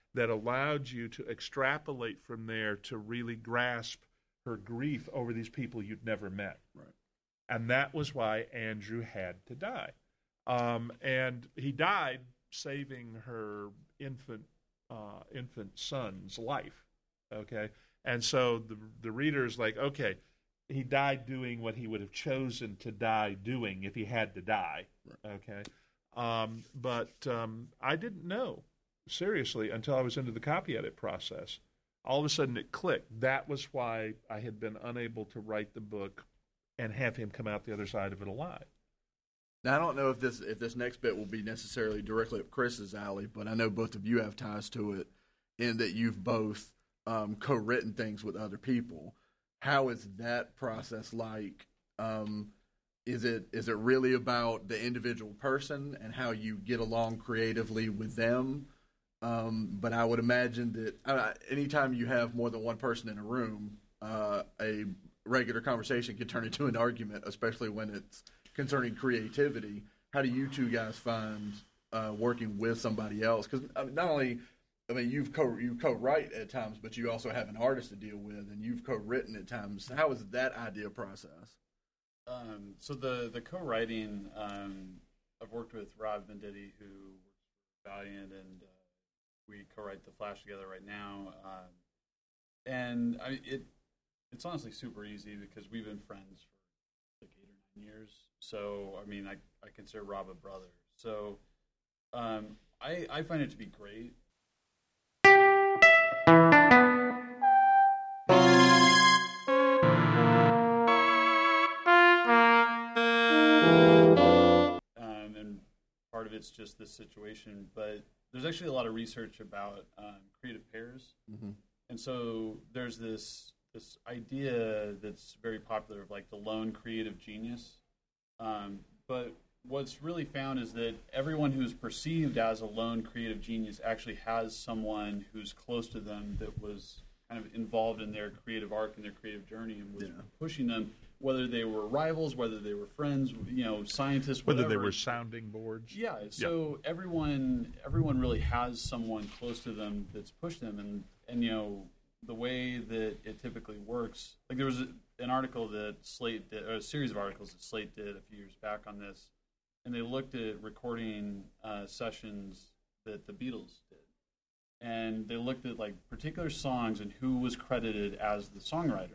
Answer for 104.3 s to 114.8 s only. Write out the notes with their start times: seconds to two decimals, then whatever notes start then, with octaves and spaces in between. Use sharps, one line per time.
105.25 G4
105.82 E5
106.27 E3
106.52 D4
106.71 B3
107.43 G5
108.29 C3 F#3 F4 C6 G#6
109.48 C#4 C5
109.83 A#2 D3 E3
110.14 A#3
110.88 E4 C#5 C#6
111.87 F4
112.27 A#3
112.96 A#3
113.31 D#4
113.62 G1 E3 G#3 G4
114.17 F2 D4 B4 F5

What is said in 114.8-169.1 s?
um, and part of it's just this situation, but there's actually a lot of research about um, creative pairs, mm-hmm. and so there's this this idea that's very popular of like the lone creative genius, um, but what's really found is that everyone who's perceived as a lone creative genius actually has someone who's close to them that was kind of involved in their creative arc and their creative journey and was Yeah. pushing them, whether they were rivals, whether they were friends, you know, scientists, Whether they were sounding boards. Yeah, so everyone everyone really has someone close to them that's pushed them, and and you know the way that it typically works. Like there was a, an article that Slate did, or a series of articles that Slate did a few years back on this, and they looked at recording uh, sessions that the Beatles did, and they looked at like particular songs and who was credited as the songwriter.